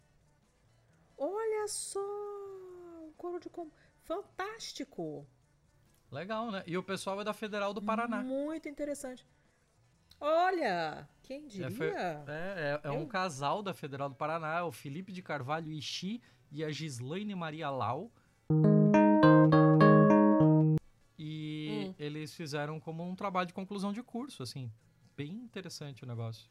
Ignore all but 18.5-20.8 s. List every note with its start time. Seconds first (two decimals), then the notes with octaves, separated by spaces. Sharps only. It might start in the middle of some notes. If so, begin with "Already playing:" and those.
Already playing: D#3
18.64 G#3
18.94 D#4
19.23 D#3 C5
19.52 D#3 C#5
19.81 G#3 C#5
20.10 D#4
20.40 D#3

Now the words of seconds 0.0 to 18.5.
Olha só. Um couro de kombucha. Fantástico. Legal, né? E o pessoal é da Federal do Paraná. Muito interessante. Olha, quem É, diria? foi- é, é- é um casal da Federal do Paraná, o Felipe de Carvalho Ixi e a Gislaine Maria Lau.